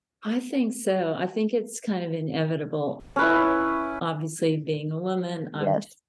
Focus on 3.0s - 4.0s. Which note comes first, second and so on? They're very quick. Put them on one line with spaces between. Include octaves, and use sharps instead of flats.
C#4 B4 E4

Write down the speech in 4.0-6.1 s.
Obviously, being a woman, I'm Yes.